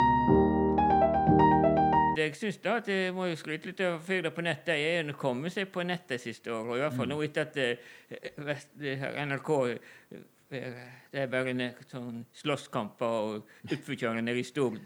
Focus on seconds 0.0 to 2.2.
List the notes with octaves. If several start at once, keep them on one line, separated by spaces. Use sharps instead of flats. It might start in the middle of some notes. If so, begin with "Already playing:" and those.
Already playing: C#2 B2 A#5
D#2 D#3 G3
G#5
G5
E5
G5
D#2 D#3 G3 G5
A#5
G5
E5
G5
A#5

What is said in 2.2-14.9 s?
Jeg synes da at jeg må jo skryte litt av Firda på nettet. Er jo kommet seg på nettet siste året, og i hvert fall nå etter at eh, her NRK eh, det er bare en sånn slåsskamper og utforkjøringer nede i Stord